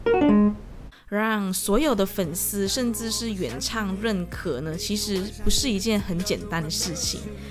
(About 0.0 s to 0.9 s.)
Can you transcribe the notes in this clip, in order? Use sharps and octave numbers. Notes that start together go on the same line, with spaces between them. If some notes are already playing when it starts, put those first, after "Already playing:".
A#4
F#4
D4
G#3